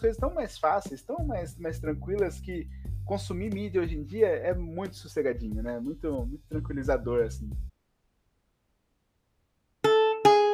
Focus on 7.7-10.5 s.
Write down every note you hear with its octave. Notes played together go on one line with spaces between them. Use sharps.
A4
G#4